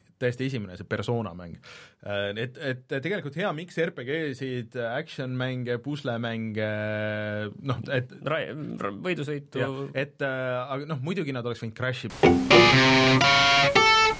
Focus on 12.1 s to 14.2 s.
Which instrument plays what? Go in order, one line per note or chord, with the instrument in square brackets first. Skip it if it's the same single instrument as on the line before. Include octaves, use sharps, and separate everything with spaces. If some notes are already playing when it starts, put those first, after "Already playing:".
[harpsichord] C2 F2 F#5
[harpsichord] A#2 F#3 C#4 [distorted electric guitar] G#4 D5
[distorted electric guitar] C3
[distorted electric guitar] C#5 F5 [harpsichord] B5
[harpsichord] G4 [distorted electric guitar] A4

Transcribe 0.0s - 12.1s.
täiesti esimene, see persona mäng. Et, et tegelikult hea miks RPG-sid, action-mänge, puslemänge, noh, et ra- ra- võidusõitu jah, et äh, aga noh, muidugi nad oleks võinud Crashi